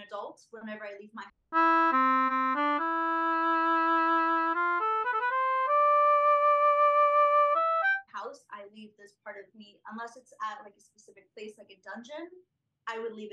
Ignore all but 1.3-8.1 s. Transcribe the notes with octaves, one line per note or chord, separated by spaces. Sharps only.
E4
C4
C4
D4
E4
F4
A4
B4
A4
B4
C5
D5
E5
G5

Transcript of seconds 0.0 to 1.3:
adult. Whenever I leave my